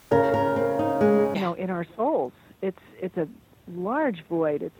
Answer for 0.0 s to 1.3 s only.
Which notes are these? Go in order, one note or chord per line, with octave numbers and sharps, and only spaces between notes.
C#3 C#4 A#4
A#4
C4
D#4
G#3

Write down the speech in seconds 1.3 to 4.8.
Yeah. know, in our souls. It's it's a large void. It's